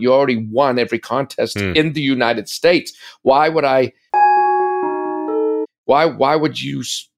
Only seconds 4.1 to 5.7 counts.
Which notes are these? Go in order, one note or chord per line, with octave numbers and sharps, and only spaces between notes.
F#4 G#5
F#4
F#4
D#4
D#4
A4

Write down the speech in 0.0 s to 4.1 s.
You already won every contest mm. in the United States. Why would I?